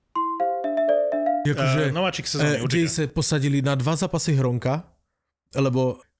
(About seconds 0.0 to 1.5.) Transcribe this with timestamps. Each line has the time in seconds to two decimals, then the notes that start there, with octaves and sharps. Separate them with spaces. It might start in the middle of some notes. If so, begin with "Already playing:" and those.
0.16 E4 C6
0.40 G4 C5 F5
0.64 D4 E5
0.77 E5
0.88 A4 C5 D5
1.12 D4 E5
1.26 F5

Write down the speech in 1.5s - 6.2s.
Jakože, Eh, nováčik sezóny, eh, kde se posadili na dva zápasy Hronka, lebo